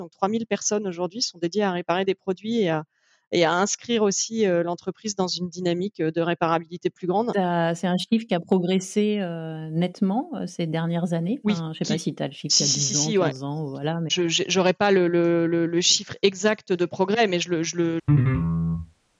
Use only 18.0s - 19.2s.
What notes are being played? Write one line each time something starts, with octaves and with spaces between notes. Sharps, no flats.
D3
B2
C3
E2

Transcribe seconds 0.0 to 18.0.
Donc, 3 000 personnes aujourd'hui sont dédiées à réparer des produits et à et à inscrire aussi l'entreprise dans une dynamique de réparabilité plus grande. C'est un chiffre qui a progressé nettement ces dernières années. Oui. Enfin, je ne sais pas si tu as le chiffre il y a 10 si, ans, si, 15 ouais. ans, voilà. Mais... Je n'aurais pas le, le, le, le, chiffre exact de progrès, mais je le, je